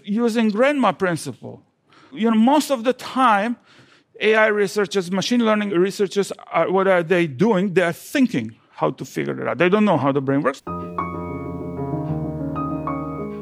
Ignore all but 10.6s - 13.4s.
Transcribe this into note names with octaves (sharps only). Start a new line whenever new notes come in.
F2 D#6
F2
F2 C#6
F2
C#3
F2
F2
C#3
D#3
D#2
D#3
C#4
C#4 D#6
D#3
C#4 C#6
C#4
G#3